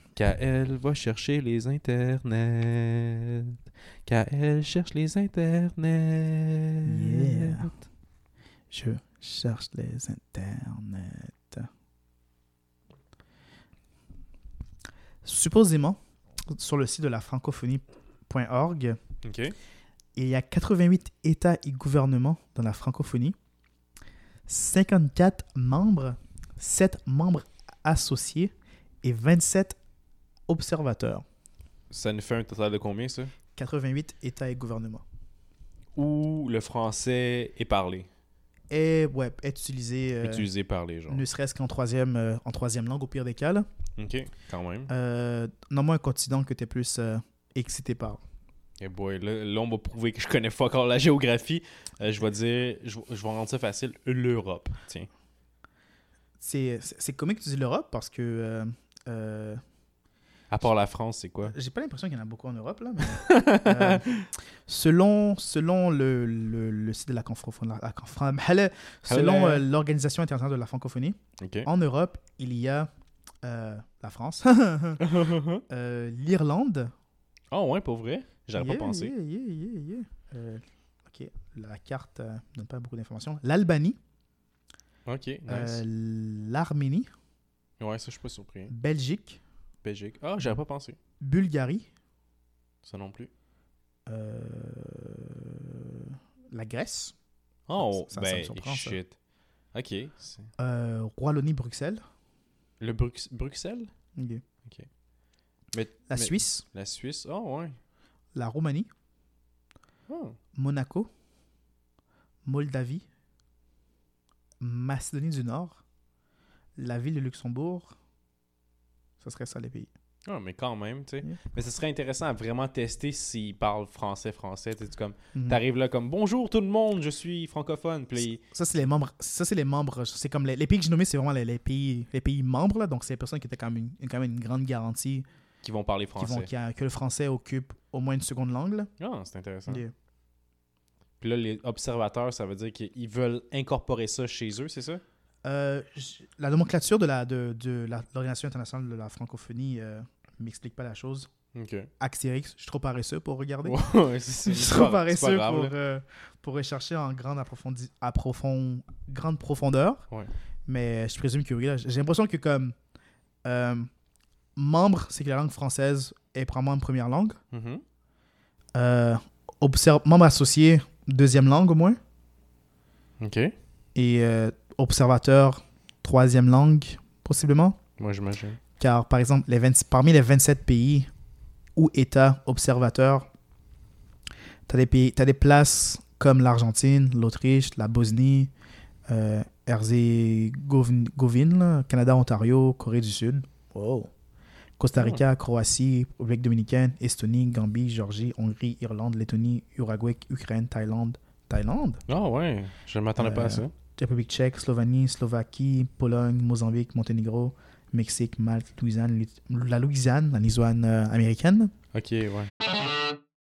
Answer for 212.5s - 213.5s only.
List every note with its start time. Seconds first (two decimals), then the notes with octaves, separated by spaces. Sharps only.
212.61 A3
212.67 F#3
212.73 G#3
212.80 C#3
212.86 D3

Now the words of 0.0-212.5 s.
KL va chercher les internets. KL cherche les internets. Yeah. Je cherche les internets. Supposément, sur le site de la francophonie.org, il y a 88 États et gouvernements dans la francophonie, 54 membres, 7 membres associés et 27 observateurs. Ça nous fait un total de combien, ça? 88 États et gouvernements. Où le français est parlé? Et ouais, est utilisé euh, Utilisé parlé, genre. ne serait-ce qu'en troisième, euh, en troisième langue au pire des cas. Là. Ok, quand même. Euh, Nomme-moi un continent que tu es plus euh, excité par. Et boy, là, là, on va prouver que je connais pas encore la géographie. Je vais dire, je, je vais rendre ça facile, l'Europe. Tiens. C'est comique que tu dis l'Europe parce que À part la France, c'est quoi? j'ai pas l'impression qu'il y en a beaucoup en Europe. Là, mais, euh, selon selon le, le, le site de la confro- selon euh, l'Organisation internationale de la francophonie, en Europe, il y a euh, la France, l'Irlande. Oh ouais, pour vrai? J'aurais Yeah, pas pensé. yeah, yeah, ok, la carte ne donne pas beaucoup d'informations. L'Albanie, Ok, nice. l'Arménie, Ouais, ça, je suis pas surpris. Belgique, Belgique. Ah, j'aurais pas pensé. Bulgarie, Ça non plus. euh, la Grèce, Oh, Ça- ça ben, surprend, ça. shit. Ok. c'est- euh, Wallonie-Bruxelles, Le Brux- Bruxelles? Ok. Mais, la mais- Suisse, La Suisse? Oh, ouais. la Roumanie, Oh. Monaco, Moldavie, Macédonie du Nord, la ville de Luxembourg. Ce serait ça les pays. Ah, mais quand même, tu sais. Yeah. Mais ce serait intéressant à vraiment tester s'ils parlent français, français. Tu comme, Mhm. t'arrives là comme bonjour tout le monde, je suis francophone. Puis Ça, c'est les membres. Ça, c'est les membres. C'est comme les, les pays que j'ai nommés, c'est vraiment les, les pays, les pays membres. Là, donc, c'est les personnes qui étaient quand même une, quand même une grande garantie qui vont parler qui vont, français. qui a- que le français occupe au moins une seconde langue. là. Ah, c'est intéressant. Yeah. Puis là, les observateurs, ça veut dire qu'ils veulent incorporer ça chez eux, c'est ça? Euh, la nomenclature de la de, de l'Organisation internationale de la francophonie euh, m'explique pas la chose. Ok. Axérix, je suis trop paresseux pour regarder. Ouais, Je suis trop paresseux grave, pour, euh, pour rechercher en grande, approfondi, approfond, grande profondeur. Ouais. Mais je présume que oui. J'ai l'impression que comme euh, membre, c'est que la langue française est probablement une première langue. Mhm. Euh, observe, membre associé, deuxième langue au moins. Ok. Et observateur, troisième langue, possiblement? Moi, j'imagine. Car, par exemple, les 20 parmi les 27 pays ou États observateurs, tu as t'as des places comme l'Argentine, l'Autriche, la Bosnie, euh, Herzégovine, Canada, Ontario, Corée du Sud, wow. Costa Rica, Croatie, République dominicaine, Estonie, Gambie, Géorgie, Hongrie, Irlande, Lettonie, Uruguay, Ukraine, Thaïlande. Thaïlande? Ah ouais, je ne m'attendais pas à Euh, ça. République tchèque, Slovanie, Slovaquie, Pologne, Mozambique, Monténégro, Mexique, Malte, Louisiane, la Louisiane, la Louisiane euh, américaine, Ok, ouais.